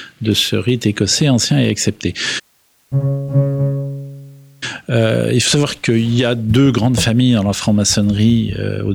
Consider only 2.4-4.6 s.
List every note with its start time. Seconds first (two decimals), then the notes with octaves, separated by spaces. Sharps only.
2.92 C#3
3.29 C#3